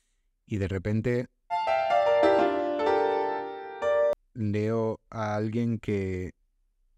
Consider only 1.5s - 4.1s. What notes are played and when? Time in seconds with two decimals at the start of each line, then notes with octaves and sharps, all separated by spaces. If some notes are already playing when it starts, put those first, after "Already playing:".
Already playing: F5 A5
1.67 E5 G5
1.90 D5 F5
2.06 A#4 D5
2.23 E4 G4
2.39 D4 F4
2.79 A4
2.86 G4 A#4
3.82 A#4 D5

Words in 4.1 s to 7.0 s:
leo a alguien que